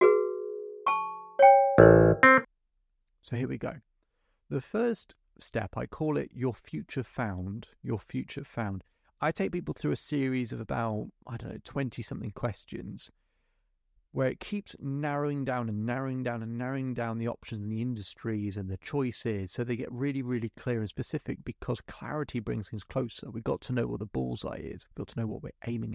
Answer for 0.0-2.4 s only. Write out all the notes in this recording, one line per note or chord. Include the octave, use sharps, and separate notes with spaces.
F#4 G#4 B4
A5 C#6
C#5 G5
A1 E4 A#4
C4